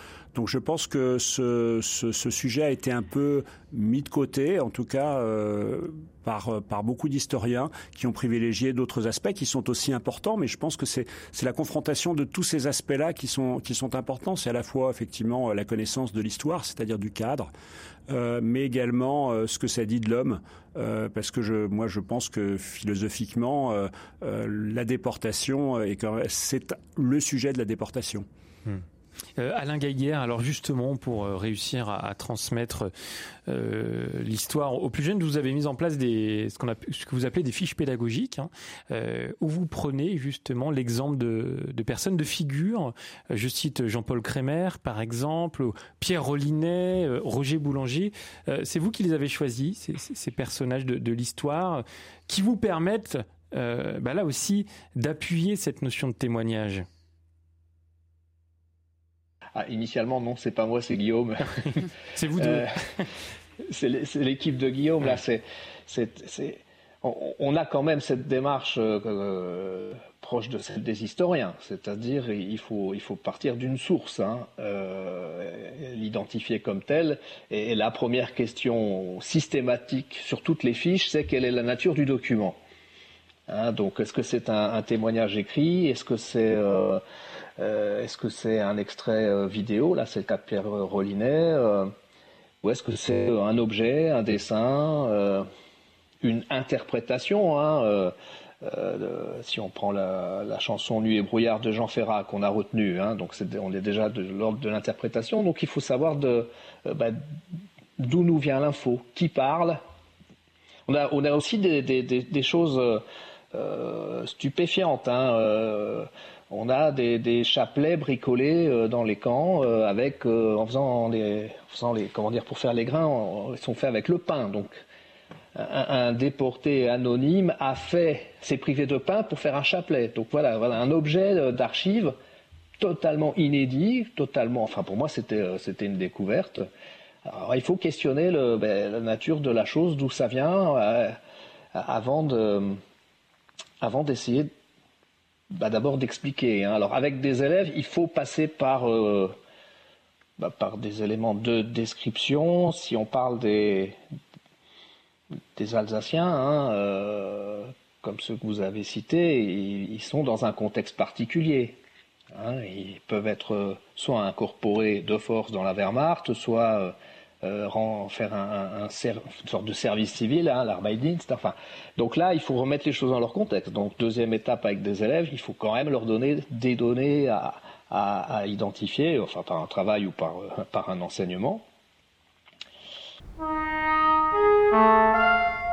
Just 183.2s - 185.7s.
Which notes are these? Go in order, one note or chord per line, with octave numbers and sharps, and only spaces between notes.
D#4
G#4
A3
F5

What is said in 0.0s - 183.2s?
Donc je pense que ce, ce, ce, sujet a été un peu mis de côté, en tout cas euh, par, par beaucoup d'historiens qui ont privilégié d'autres aspects qui sont aussi importants, mais je pense que c'est la confrontation de tous ces aspects-là qui sont, qui sont importants. C'est à la fois effectivement la connaissance de l'histoire, c'est-à-dire du cadre, euh, mais également euh, ce que ça dit de l'homme, euh, parce que je, moi je pense que philosophiquement, euh, euh, la déportation, c'est le sujet de la déportation. Hmm. Euh, Alain Gaillère, alors justement pour euh, réussir à, transmettre euh, l'histoire aux plus jeunes, vous avez mis en place des ce que vous appelez des fiches pédagogiques, hein, où vous prenez justement l'exemple de, personnes de figure. Je cite Jean-Paul Crémer par exemple, Pierre Rollinet, Roger Boulanger. C'est vous qui les avez choisis ces, ces personnages de, de l'histoire qui vous permettent bah là aussi d'appuyer cette notion de témoignage. Ah, initialement, non, c'est pas moi, c'est Guillaume. c'est vous deux. Euh, c'est l'équipe de Guillaume. Là, c'est, c'est, on, a quand même cette démarche euh, euh, proche de celle des historiens, c'est-à-dire il faut il faut partir d'une source, hein, l'identifier comme telle. Et, la première question systématique sur toutes les fiches, c'est quelle est la nature du document. Hein, donc, est-ce que c'est un, un, témoignage écrit? Est-ce que c'est euh, est-ce que c'est un extrait euh, vidéo Là, c'est le cas de Pierre Rollinet. Euh, ou est-ce que c'est un objet, un dessin, une interprétation hein, si on prend la, chanson Nuit et brouillard de Jean Ferrat qu'on a retenu, hein, donc on est déjà de l'ordre de l'interprétation. Donc il faut savoir bah, d'où nous vient l'info, qui parle. On a, aussi des, choses euh, stupéfiantes. Hein, on a des, chapelets bricolés euh, dans les camps euh, avec euh, en faisant les, faisant les comment dire pour faire les grains ils sont faits avec le pain donc. Un, déporté anonyme a fait s'est privé de pain pour faire un chapelet. Donc voilà voilà un objet d'archive totalement inédit totalement enfin pour moi c'était c'était une découverte. Alors il faut questionner ben, la nature de la chose d'où ça vient avant de avant d'essayer bah D'abord d'expliquer. Hein. Alors avec des élèves, il faut passer par, euh, bah, par des éléments de description. Si on parle des, des Alsaciens, hein, euh, comme ceux que vous avez cités, ils, sont dans un contexte particulier. Hein. Ils peuvent être soit incorporés de force dans la Wehrmacht, soit euh, faire un, un, une sorte de service civil, hein, l'Arbeitsdienst. Enfin, donc là, il faut remettre les choses dans leur contexte. Donc deuxième étape avec des élèves, il faut quand même leur donner des données à, à, à identifier, enfin par un travail ou par, euh, par un enseignement.